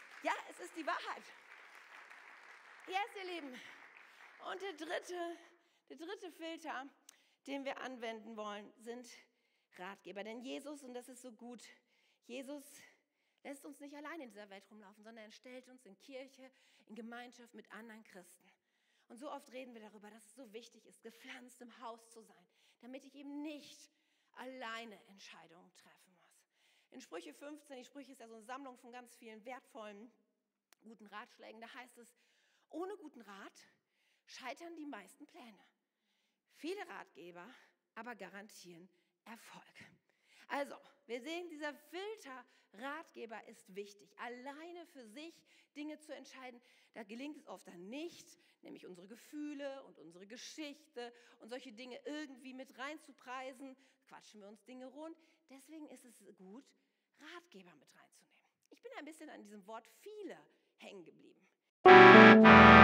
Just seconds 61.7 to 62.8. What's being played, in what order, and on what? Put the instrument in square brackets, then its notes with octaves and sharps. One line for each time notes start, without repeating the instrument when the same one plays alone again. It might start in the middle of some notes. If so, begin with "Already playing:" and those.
[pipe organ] B2 G3 C#4 E4 [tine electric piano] F#4
[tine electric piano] A3
[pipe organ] E2 B2 G3 B3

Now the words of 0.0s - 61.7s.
ja, es ist die Wahrheit. Yes, ihr Lieben. Und der dritte, der dritte Filter, den wir anwenden wollen, sind Ratgeber. Denn Jesus, und das ist so gut, Jesus lässt uns nicht allein in dieser Welt rumlaufen, sondern er stellt uns in Kirche, in Gemeinschaft mit anderen Christen. Und so oft reden wir darüber, dass es so wichtig ist, gepflanzt im Haus zu sein, damit ich eben nicht alleine Entscheidungen treffen muss. In Sprüche 15, die Sprüche ist ja so eine Sammlung von ganz vielen wertvollen, guten Ratschlägen, da heißt es, ohne guten Rat scheitern die meisten Pläne. Viele Ratgeber aber garantieren Erfolg. Also, wir sehen, dieser Filter Ratgeber ist wichtig. Alleine für sich Dinge zu entscheiden, da gelingt es oft dann nicht, nämlich unsere Gefühle und unsere Geschichte und solche Dinge irgendwie mit reinzupreisen, quatschen wir uns Dinge rund. Deswegen ist es gut, Ratgeber mit reinzunehmen. Ich bin ein bisschen an diesem Wort viele hängen geblieben,